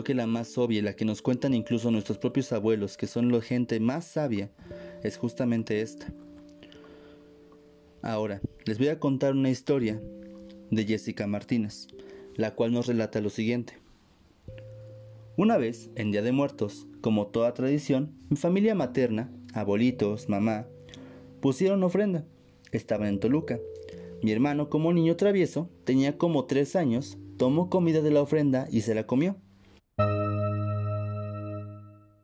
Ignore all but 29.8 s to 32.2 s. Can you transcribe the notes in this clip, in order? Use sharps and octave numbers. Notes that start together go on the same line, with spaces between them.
G#2 D#5 E6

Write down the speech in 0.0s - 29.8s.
que la más obvia, la que nos cuentan incluso nuestros propios abuelos, que son la gente más sabia, es justamente esta. Ahora, les voy a contar una historia de Jessica Martínez, la cual nos relata lo siguiente. Una vez, en Día de Muertos, como toda tradición, mi familia materna, abuelitos, mamá, pusieron ofrenda. Estaban en Toluca. Mi hermano, como niño travieso, tenía como tres años, tomó comida de la ofrenda y se la comió.